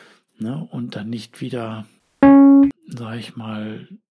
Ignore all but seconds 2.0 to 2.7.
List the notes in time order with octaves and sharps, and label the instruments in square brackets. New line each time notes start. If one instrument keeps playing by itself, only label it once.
[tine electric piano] C#4